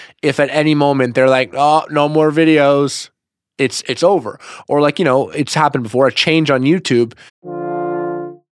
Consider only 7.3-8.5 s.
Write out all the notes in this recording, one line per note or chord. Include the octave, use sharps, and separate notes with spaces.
D3 F3 F4